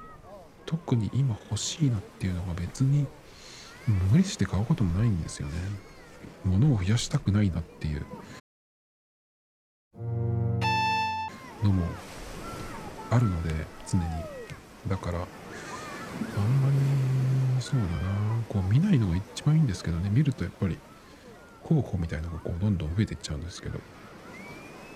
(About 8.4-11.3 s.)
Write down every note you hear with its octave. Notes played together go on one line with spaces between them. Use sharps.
F#2 A#2
A5